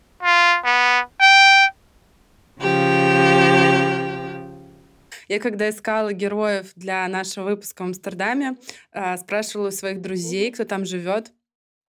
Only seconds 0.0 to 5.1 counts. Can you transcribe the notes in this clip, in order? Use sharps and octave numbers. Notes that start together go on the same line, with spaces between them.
F4
B3
G5
C#3 F3 G4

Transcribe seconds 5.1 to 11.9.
Я когда искала героев для нашего выпуска в Амстердаме, э, спрашивала у своих друзей, кто там живет,